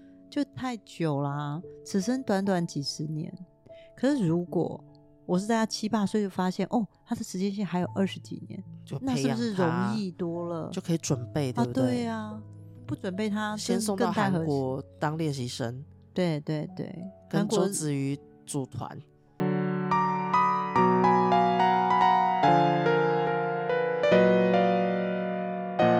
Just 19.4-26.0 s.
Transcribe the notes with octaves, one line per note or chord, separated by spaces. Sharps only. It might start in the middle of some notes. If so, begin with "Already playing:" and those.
Already playing: D3 F#3
A#5 D6
B5 D#6
B2 F#3 A#5 D6
G#5 B5
F5 G#5
F#5 A#5
B5
F#5 A#5
D3 F3 F5 G#5
A#4
A#4
B4
D5
A#2 F#3 B4 D#5
D5 F5
A#2 F3 D#5 F#5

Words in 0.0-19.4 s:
就太久啦、啊。此生短短几十年，可是如果。我是在他七八岁就发现，哦，他的时间线还有二十几年，那是不是容易多了？就可以准备，对不对？啊对啊，不准备他先送到韩国当练习生。对对对，跟周子瑜组团。